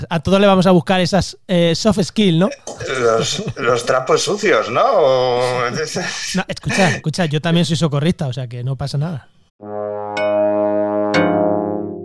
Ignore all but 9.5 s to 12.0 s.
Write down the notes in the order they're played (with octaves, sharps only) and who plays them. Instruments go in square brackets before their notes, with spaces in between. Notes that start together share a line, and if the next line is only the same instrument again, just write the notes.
[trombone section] G#2
[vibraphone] D#5 [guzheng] F#5
[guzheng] G2 F3 F#5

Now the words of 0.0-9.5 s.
A, todos le vamos a buscar esas eh, soft skills, ¿no? Los, los trapos sucios, ¿no? O- No, Escucha, escucha, yo también soy socorrista, o sea que no pasa nada.